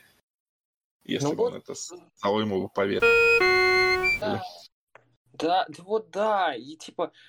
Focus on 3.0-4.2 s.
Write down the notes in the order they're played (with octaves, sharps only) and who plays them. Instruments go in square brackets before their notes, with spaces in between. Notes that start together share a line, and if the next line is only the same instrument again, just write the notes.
[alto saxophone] A#4 [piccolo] D#7
[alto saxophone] F#4 [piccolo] C7
[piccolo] D7